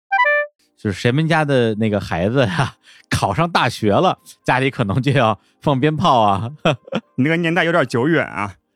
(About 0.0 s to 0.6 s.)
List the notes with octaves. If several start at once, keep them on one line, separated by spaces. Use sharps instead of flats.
G5
B5
D5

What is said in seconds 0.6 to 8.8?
就是谁们家的那个孩子呀，考上大学了，家里可能就要放鞭炮啊，你 那个年代有点久远啊，